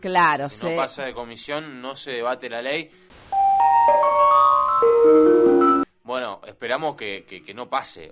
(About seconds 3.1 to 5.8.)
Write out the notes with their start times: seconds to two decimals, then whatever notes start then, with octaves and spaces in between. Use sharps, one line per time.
3.32 G5
3.60 A#5
3.88 D5
4.03 C#6
4.31 D#6
4.45 C6
4.68 E6
4.82 A#4
5.04 D#4
5.26 F4
5.46 C#4
5.61 E6